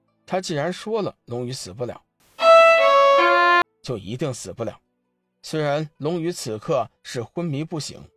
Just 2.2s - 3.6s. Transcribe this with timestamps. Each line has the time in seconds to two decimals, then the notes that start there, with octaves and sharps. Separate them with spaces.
2.40 E5
2.80 C#5
3.19 F4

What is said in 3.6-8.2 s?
就一定死不了。虽然龙宇此刻是昏迷不醒，